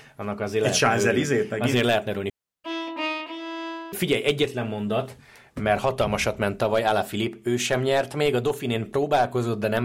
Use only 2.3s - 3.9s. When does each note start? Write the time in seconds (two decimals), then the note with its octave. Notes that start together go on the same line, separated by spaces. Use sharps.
2.66 E4
2.98 D#4
3.28 E4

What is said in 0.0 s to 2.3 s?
annak azért Egy lehetne? Azért lehetne örülni.